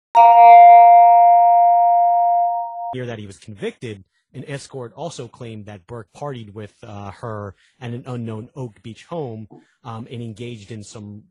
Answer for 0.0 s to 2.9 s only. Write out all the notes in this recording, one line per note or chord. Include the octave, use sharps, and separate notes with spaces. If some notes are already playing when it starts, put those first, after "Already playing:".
F5 A#5